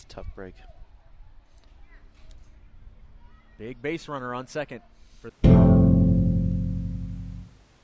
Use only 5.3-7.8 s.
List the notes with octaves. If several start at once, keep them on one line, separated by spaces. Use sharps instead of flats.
G1 F2 A2 C3